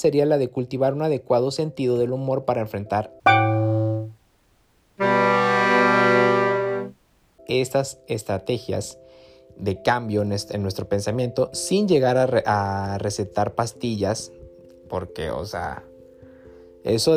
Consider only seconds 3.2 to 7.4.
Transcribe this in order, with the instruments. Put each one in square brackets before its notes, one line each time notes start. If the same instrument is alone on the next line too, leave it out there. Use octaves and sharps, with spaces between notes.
[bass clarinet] A2 [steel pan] F#5 G5 D6
[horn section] B2 G3